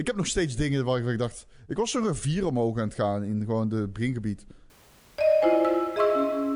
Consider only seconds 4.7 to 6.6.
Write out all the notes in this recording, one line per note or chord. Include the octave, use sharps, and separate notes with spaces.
D5 D#5
E4 F4 C5 G#5
E6
G#4 D#5 E5 C6 C#6 E6
C#4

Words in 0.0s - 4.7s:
Ik heb nog steeds dingen waar ik, waar ik dacht... Ik was zo'n rivier omhoog aan het gaan in gewoon de Bringgebied.